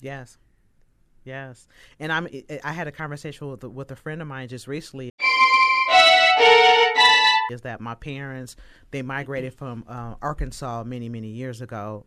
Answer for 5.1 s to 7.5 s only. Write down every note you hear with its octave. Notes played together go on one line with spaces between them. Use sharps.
C6 D7
E5 F#5 E6 B6
A4 A#4 F#5
A5 B5 B6